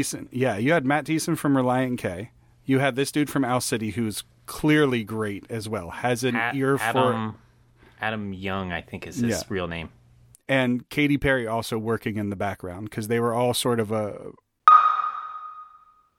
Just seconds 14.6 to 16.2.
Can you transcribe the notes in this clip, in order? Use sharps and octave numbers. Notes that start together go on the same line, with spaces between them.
D#6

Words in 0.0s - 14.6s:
Thiessen. Yeah, you had Matt Thiessen from Relient K. You had this dude from Owl City who's clearly great as well. Has an ear for Adam Adam Young, I think is his Yeah. real name. and Katy Perry also working in the background because they were all sort of a